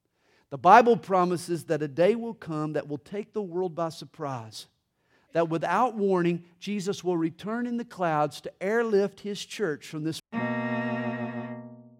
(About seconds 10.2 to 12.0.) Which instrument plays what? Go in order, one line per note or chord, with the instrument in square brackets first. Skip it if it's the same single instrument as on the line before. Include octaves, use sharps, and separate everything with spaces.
[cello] B2 A#3